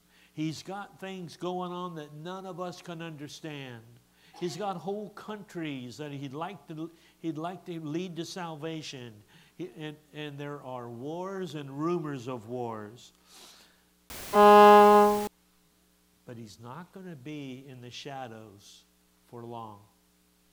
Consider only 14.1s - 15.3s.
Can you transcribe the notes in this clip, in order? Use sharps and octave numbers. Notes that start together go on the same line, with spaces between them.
G#3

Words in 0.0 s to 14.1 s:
He's got things going on that none of us can understand. He's got whole countries that he'd like to, he'd like to lead to salvation. He, and, and there are wars and rumors of wars.